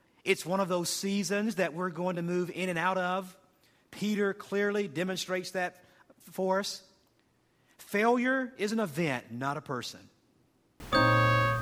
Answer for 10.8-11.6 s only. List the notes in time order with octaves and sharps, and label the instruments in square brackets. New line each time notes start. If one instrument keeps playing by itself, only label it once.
[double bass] A#2 [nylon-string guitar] C4 D#4 [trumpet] C#5 [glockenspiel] D#6 G6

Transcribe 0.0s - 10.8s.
It's one of those seasons that we're going to move in and out of. Peter clearly demonstrates that for us. Failure is an event, not a person.